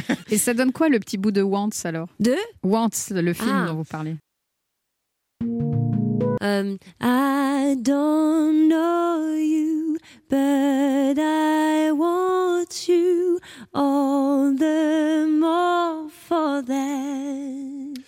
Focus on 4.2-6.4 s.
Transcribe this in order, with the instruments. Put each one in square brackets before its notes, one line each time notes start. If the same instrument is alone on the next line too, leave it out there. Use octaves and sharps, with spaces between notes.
[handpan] A#3
D3
A#2
G#3
B4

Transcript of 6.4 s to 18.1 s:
Um, I don't know you, but I want you all the more for that.